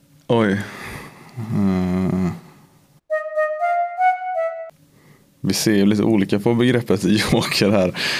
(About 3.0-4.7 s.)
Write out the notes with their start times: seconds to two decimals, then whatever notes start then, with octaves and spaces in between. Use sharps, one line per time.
3.10 D#5
3.36 D#5
3.60 F5
3.98 F#5
4.35 E5